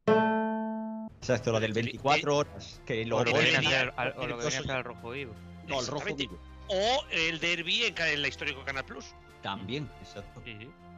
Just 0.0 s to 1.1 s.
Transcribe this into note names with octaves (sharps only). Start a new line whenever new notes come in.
A3